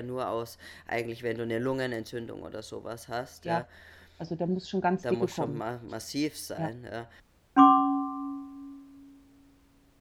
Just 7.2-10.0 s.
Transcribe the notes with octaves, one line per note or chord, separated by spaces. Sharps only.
C#4 C6 D6